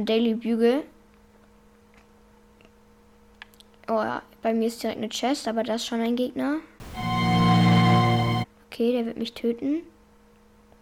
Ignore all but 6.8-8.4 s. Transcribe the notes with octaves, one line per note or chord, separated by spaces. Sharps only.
A#2 D#3 F3 F#5 C6